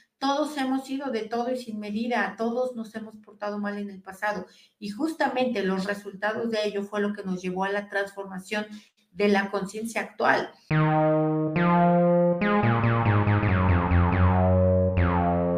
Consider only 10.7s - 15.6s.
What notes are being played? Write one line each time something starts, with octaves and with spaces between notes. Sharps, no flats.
D#3
F3
G#3
A#2
A#2
G#2
G#2
G#2
F#2
F2
F2
F#2
F2